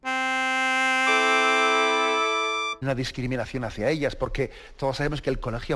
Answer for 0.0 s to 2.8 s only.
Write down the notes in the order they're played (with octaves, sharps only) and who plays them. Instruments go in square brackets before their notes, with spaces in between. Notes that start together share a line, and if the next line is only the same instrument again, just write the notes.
[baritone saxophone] C4
[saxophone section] E4 A4 [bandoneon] D6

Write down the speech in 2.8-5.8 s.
una discriminación hacia ellas, porque todos sabemos que el colegio